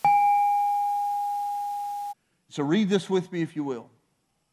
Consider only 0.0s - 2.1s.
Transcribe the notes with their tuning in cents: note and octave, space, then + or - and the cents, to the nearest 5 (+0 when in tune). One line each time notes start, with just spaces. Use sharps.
G#5 -30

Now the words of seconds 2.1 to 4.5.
So read this with me, if you will,